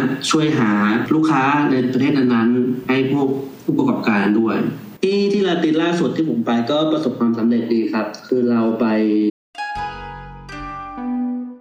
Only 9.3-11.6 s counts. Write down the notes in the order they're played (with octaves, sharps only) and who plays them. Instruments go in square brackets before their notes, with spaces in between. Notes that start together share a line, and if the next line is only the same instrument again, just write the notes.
[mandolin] F5 G#5
[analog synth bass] F#1 [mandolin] G#4 A#4 B4
[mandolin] D4 G4
[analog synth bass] B3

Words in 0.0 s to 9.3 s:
ช่วยหาลูกค้าในประเทศนั้นๆให้พวกผู้ประกอบการด้วยที่ที่ลาตินล่าสุดที่ผมไปก็ประสบความสำเร็จดีครับ คือเราไป